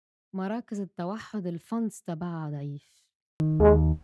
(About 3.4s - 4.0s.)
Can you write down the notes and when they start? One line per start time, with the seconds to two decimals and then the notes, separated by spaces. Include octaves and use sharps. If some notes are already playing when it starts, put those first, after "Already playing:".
Already playing: D#3
3.60 D#2 G#3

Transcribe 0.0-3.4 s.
مراكز التوحد الفندس تبعها ضعيف.